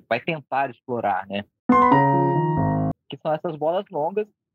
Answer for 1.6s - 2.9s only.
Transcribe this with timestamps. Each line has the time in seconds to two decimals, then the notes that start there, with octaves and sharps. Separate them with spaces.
1.69 B3 C6
1.82 B5
1.91 C#3 A#5
2.13 F3
2.35 D#3
2.57 G#1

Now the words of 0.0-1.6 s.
Vai tentar explorar, né?